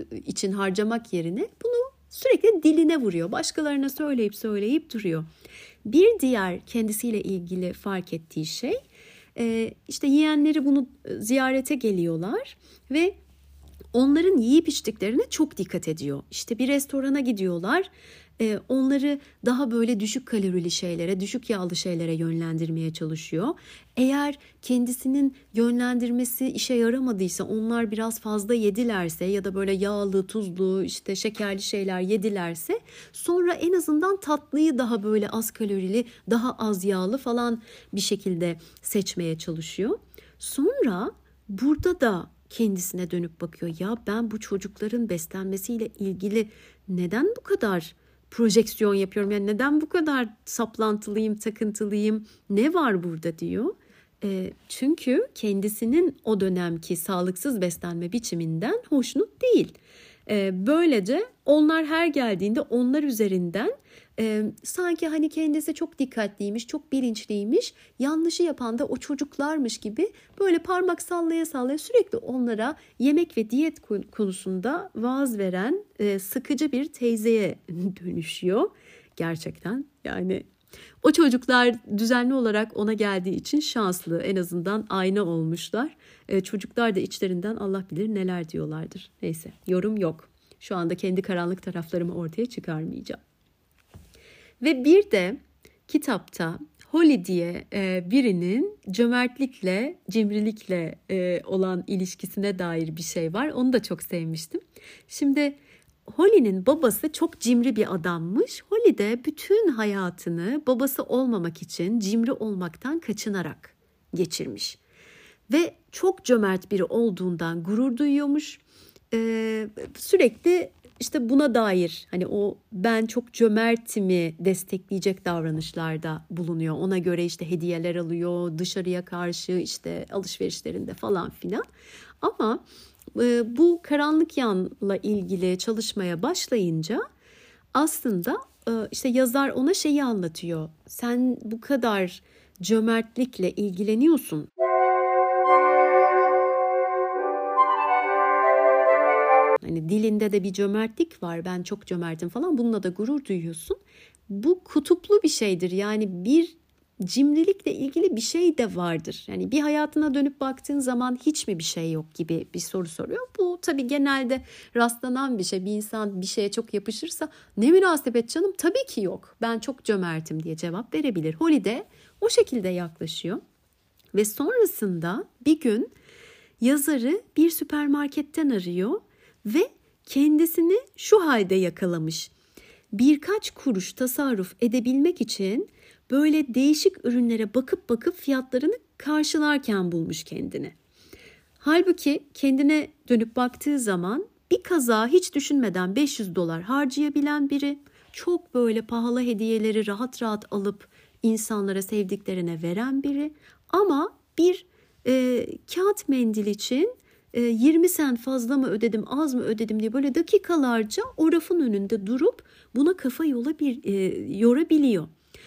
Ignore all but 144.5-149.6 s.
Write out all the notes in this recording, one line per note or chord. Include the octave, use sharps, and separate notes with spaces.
F#4 C5 E5
F#5
D4 F#4 C5 C6
F#4 C5
D4 G4 B4
C6
B5
A5
F#5
D4 G4 C5
E5
E5
D5
D4 A4 C5 E5
F#5
G5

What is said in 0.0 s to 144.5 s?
e, için harcamak yerine bunu sürekli diline vuruyor. Başkalarına söyleyip söyleyip duruyor. Bir diğer kendisiyle ilgili fark ettiği şey e, işte yeğenleri bunu ziyarete geliyorlar ve onların yiyip içtiklerine çok dikkat ediyor. İşte bir restorana gidiyorlar e, onları daha böyle düşük kalorili şeylere, düşük yağlı şeylere yönlendirmeye çalışıyor. Eğer kendisinin yönlendirmesi işe yaramadıysa, onlar biraz fazla yedilerse ya da böyle yağlı, tuzlu, işte şekerli şeyler yedilerse sonra en azından tatlıyı daha böyle az kalorili, daha az yağlı falan bir şekilde seçmeye çalışıyor. Sonra burada da kendisine dönüp bakıyor. Ya ben bu çocukların beslenmesiyle ilgili neden bu kadar projeksiyon yapıyorum. Yani neden bu kadar saplantılıyım, takıntılıyım? Ne var burada diyor. E, çünkü kendisinin o dönemki sağlıksız beslenme biçiminden hoşnut değil. E, böylece onlar her geldiğinde onlar üzerinden e, sanki hani kendisi çok dikkatliymiş, çok bilinçliymiş, yanlışı yapan da o çocuklarmış gibi böyle parmak sallaya sallaya sürekli onlara yemek ve diyet konusunda vaaz veren e, sıkıcı bir teyzeye dönüşüyor. Gerçekten yani o çocuklar düzenli olarak ona geldiği için şanslı. En azından ayna olmuşlar. E, çocuklar da içlerinden Allah bilir neler diyorlardır. Neyse yorum yok. Şu anda kendi karanlık taraflarımı ortaya çıkarmayacağım. Ve bir de kitapta Holly diye e, birinin cömertlikle, cimrilikle e, olan ilişkisine dair bir şey var. Onu da çok sevmiştim. Şimdi Holly'nin babası çok cimri bir adammış. Holly de bütün hayatını babası olmamak için cimri olmaktan kaçınarak geçirmiş. Ve çok cömert biri olduğundan gurur duyuyormuş. Ee, sürekli işte buna dair hani o ben çok cömertimi destekleyecek davranışlarda bulunuyor. Ona göre işte hediyeler alıyor dışarıya karşı işte alışverişlerinde falan filan. Ama e, bu karanlık yanla ilgili çalışmaya başlayınca aslında e, işte yazar ona şeyi anlatıyor. Sen bu kadar cömertlikle ilgileniyorsun.